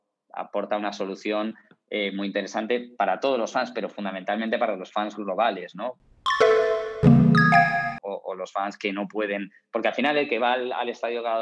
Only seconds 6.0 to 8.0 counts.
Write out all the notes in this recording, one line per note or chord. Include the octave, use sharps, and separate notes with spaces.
C6 C#6 A6
A4 B4 E5
C#3 E3 G3 A#3
D#6 G#6
F5 G5 G#6